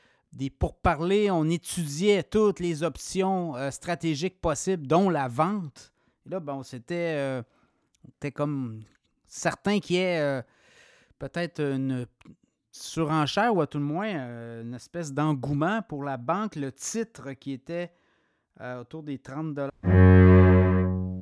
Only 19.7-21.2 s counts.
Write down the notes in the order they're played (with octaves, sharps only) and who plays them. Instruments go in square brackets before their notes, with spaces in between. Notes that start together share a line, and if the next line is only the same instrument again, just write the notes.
[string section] F#2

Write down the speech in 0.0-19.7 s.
des pourparlers, on étudiait toutes les options euh, stratégiques possibles, dont la vente. Et là, bon, c'était comme certain qu'il y ait peut-être une surenchère ou à tout le moins euh, une espèce d'engouement pour la banque. Le titre qui était euh, autour des 30